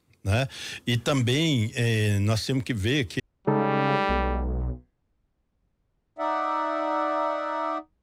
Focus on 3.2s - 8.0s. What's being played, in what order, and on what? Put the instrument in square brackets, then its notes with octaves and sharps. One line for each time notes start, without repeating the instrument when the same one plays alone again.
[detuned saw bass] C#3 [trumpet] G3 [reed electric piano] G#3 D#4 A4
[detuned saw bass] B1
[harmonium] D#4 D5 E5 F#5